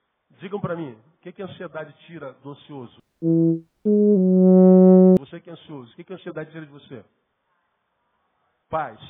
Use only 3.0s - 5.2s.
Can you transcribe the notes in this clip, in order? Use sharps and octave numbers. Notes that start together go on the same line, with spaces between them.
E3
G#3
F#3